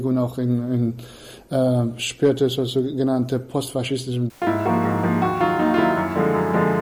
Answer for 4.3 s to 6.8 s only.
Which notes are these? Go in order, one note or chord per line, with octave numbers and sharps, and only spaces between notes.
F4
G#2 E4
F3 A#3 F#4
G#2
F3 A#3
D#2 F#4
D#3 F#3 F4
D#2 D#4
F4
D#3 F#3 E4
F#2
D3 F3 G#3
F#2
D3 F3 G#3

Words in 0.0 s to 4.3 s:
und auch in, in äh, später sogenannte postfaschistischen